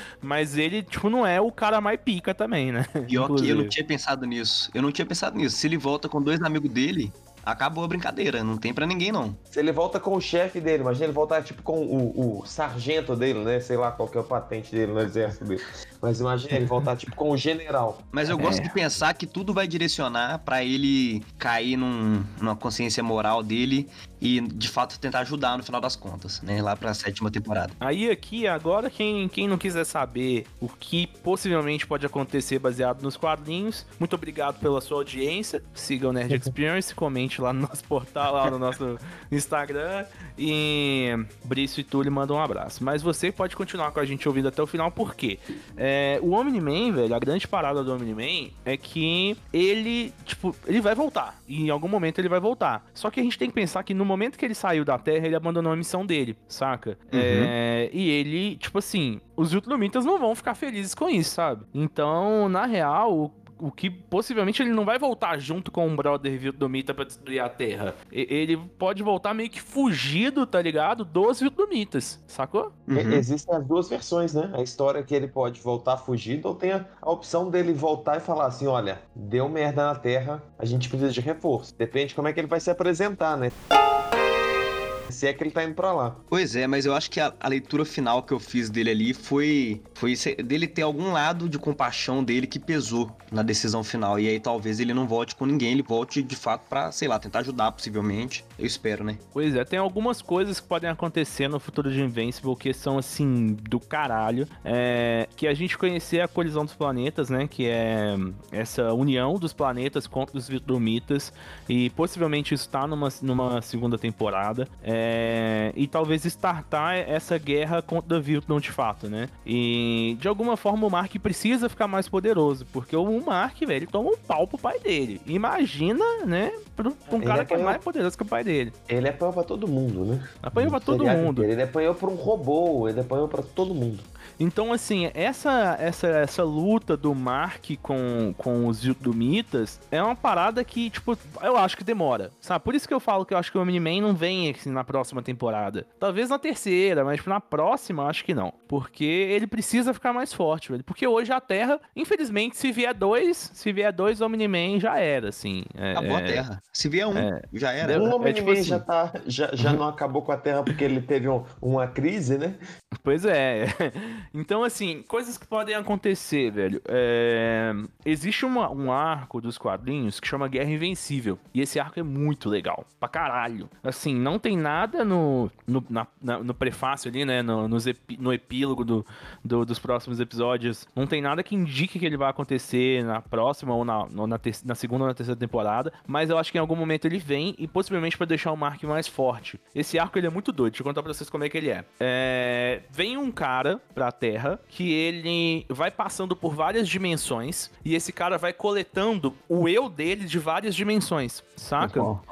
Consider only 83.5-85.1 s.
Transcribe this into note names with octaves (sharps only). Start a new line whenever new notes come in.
G#4 A4 F5
A#3 G4 C5 D#5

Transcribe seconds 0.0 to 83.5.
Mas ele, tipo, não é o cara mais pica também, né? Pior que eu não tinha pensado nisso. Eu não tinha pensado nisso. Se ele volta com dois amigos dele, acabou a brincadeira. Não tem pra ninguém, não. Se ele volta com o chefe dele, imagina ele voltar tipo com o, o sargento dele, né? Sei lá qual que é o patente dele no exército dele. Mas imagina ele voltar tipo com o general. Mas eu gosto de pensar que tudo vai direcionar pra ele cair num- numa consciência moral dele e, de fato, tentar ajudar no final das contas, né? Lá pra sétima temporada. Aí aqui, agora, quem, quem não quiser saber o que possivelmente pode acontecer baseado nos quadrinhos, muito obrigado pela sua audiência. Siga o Nerd Experience, comente lá no nosso portal, lá no nosso Instagram. E Brício e Túlio mandam um abraço. Mas você pode continuar com a gente ouvindo até o final, por quê? É, o Omni-Man, velho, a grande parada do Omni-Man é que ele, tipo, ele vai voltar. E em algum momento ele vai voltar. Só que a gente tem que pensar que no momento que ele saiu da Terra, ele abandonou a missão dele, saca? É, e ele, tipo assim, os Viltrumitas não vão ficar felizes com isso, sabe? Então, na real, o que possivelmente ele não vai voltar junto com o brother Viltrumita pra destruir a Terra. E- Ele pode voltar meio que fugido, tá ligado? Dos Viltrumitas, sacou? Uhum. Existem as duas versões, né? A história é que ele pode voltar fugido ou tem a, a opção dele voltar e falar assim: olha, deu merda na Terra, a gente precisa de reforço. Depende de como é que ele vai se apresentar, né?